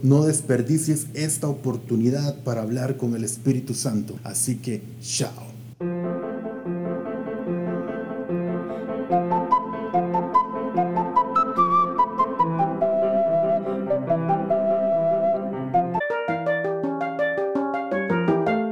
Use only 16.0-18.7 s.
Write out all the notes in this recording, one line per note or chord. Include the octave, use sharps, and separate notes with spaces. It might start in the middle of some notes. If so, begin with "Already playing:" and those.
Already playing: D5
A#4
E3 F5
D5
G4
C#4
F5
D5
G4
C#4
F5
G3 C#5
F3 A#4
E3 G4
A3 F5